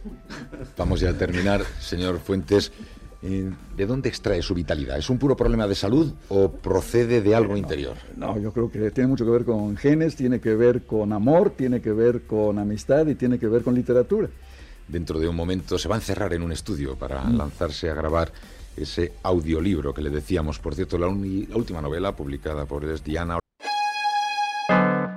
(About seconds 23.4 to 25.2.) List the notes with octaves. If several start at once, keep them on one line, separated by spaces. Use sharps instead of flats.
G#5
D3 F#3 B3 C5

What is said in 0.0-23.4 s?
Vamos ya a terminar, señor Fuentes. Eh, ¿De dónde extrae su vitalidad? ¿Es un puro problema de salud o procede de algo interior? No, yo creo que tiene mucho que ver con genes, tiene que ver con amor, tiene que ver con amistad y tiene que ver con literatura. Dentro de un momento se va a encerrar en un estudio para mm. lanzarse a grabar ese audiolibro que le decíamos, por cierto, la, última novela publicada por es Diana o